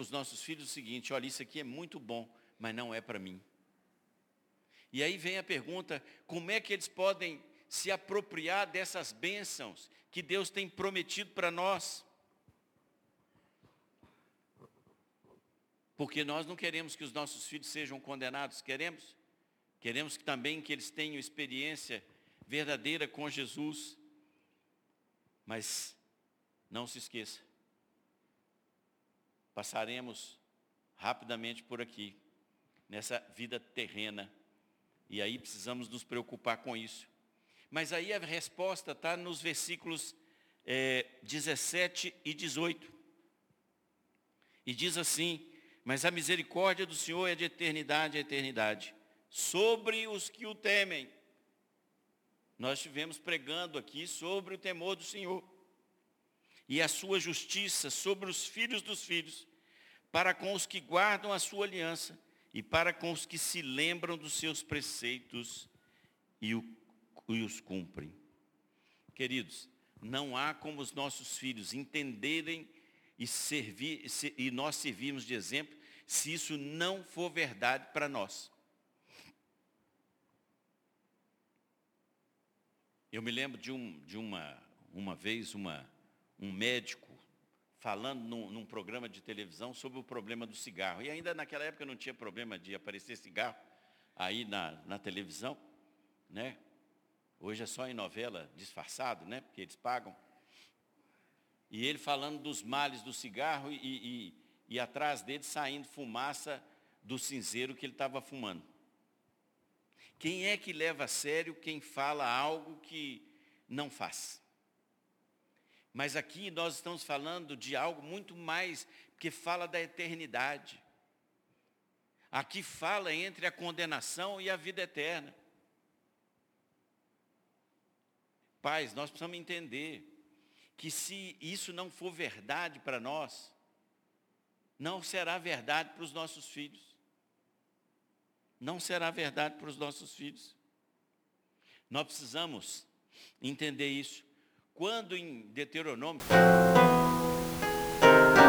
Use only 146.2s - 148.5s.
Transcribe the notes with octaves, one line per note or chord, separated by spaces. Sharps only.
A2 F3 C4 F#4
E3 B3
G#4
C3 D#3 C4 A4 A#4
A#3 C#4 D#4 F#4 G4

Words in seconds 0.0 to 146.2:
os nossos filhos o seguinte, olha, isso aqui é muito bom, mas não é para mim. E aí vem a pergunta: como é que eles podem se apropriar dessas bênçãos que Deus tem prometido para nós? Porque nós não queremos que os nossos filhos sejam condenados, queremos? Queremos que também que eles tenham experiência verdadeira com Jesus. Mas não se esqueça, passaremos rapidamente por aqui nessa vida terrena. E aí precisamos nos preocupar com isso. Mas aí a resposta está nos versículos é, 17 e 18. E diz assim, mas a misericórdia do Senhor é de eternidade a eternidade, sobre os que o temem. Nós estivemos pregando aqui sobre o temor do Senhor. E a sua justiça sobre os filhos dos filhos, para com os que guardam a sua aliança e para com os que se lembram dos seus preceitos e, os cumprem. Queridos, não há como os nossos filhos entenderem e, servir, e nós servirmos de exemplo se isso não for verdade para nós. Eu me lembro de, um, de uma, uma vez uma, um médico falando num, num, programa de televisão sobre o problema do cigarro. E ainda naquela época não tinha problema de aparecer cigarro aí na, na televisão. Né? Hoje é só em novela disfarçado, né? porque eles pagam. E ele falando dos males do cigarro e, e, e atrás dele saindo fumaça do cinzeiro que ele estava fumando. Quem é que leva a sério quem fala algo que não faz? Mas aqui nós estamos falando de algo muito mais, que fala da eternidade. Aqui fala entre a condenação e a vida eterna. Pais, nós precisamos entender que se isso não for verdade para nós, não será verdade para os nossos filhos. Não será verdade para os nossos filhos. Nós precisamos entender isso. Quando em Deuteronômio